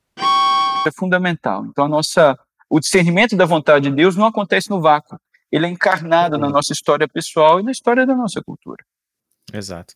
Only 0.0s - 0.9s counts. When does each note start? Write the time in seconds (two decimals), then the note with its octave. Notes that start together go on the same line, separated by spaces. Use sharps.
0.18 G5 C#6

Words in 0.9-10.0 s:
é fundamental. Então, a nossa, o discernimento da vontade de Deus não acontece no vácuo. Ele é encarnado uhum. na nossa história pessoal e na história da nossa cultura. Exato.